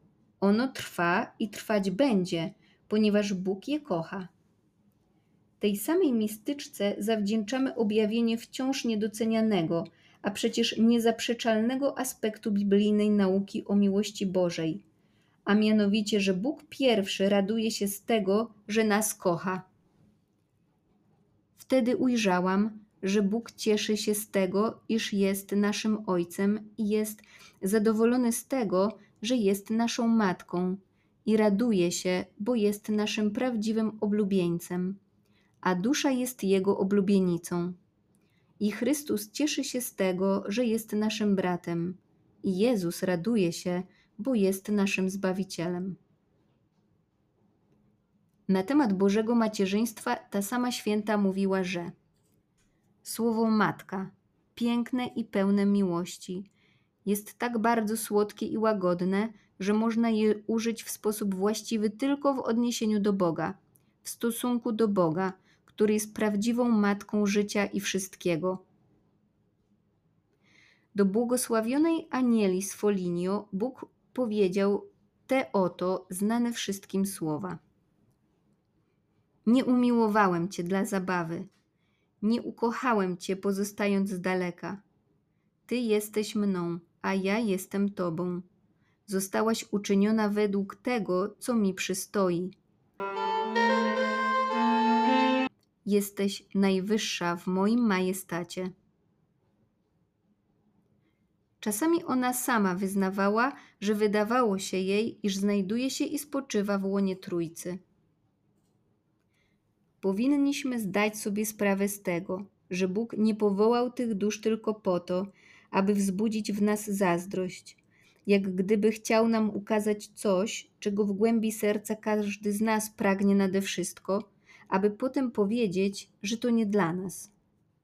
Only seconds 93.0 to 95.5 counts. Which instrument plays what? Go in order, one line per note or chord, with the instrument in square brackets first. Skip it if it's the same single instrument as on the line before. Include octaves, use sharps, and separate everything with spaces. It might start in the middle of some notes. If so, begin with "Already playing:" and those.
Already playing: [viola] G3
[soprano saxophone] A4
[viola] A3
[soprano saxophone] A#4
C5
C5
[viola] A#3 [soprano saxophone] A4
[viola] C4